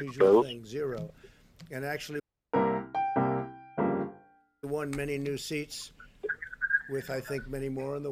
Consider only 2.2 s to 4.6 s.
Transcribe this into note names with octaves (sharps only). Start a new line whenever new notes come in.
C2 C3 G3 A#3 A#4
G5
C2 C3 G3 A#3
G1 F2 C#3 G3 A#3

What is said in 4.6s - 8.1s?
won many new seats, with I think many more on the